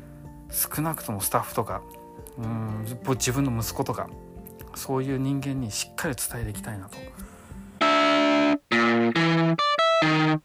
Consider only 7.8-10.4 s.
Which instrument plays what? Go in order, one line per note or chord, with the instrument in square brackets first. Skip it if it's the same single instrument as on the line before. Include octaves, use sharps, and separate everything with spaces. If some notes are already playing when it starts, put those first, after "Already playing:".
[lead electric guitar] D4 E5
A#2
E3
D5
E5
D#3